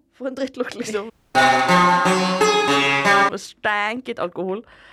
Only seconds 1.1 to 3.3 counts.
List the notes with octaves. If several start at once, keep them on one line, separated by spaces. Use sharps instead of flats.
B2
F3
F#3
G#4
C#3
G3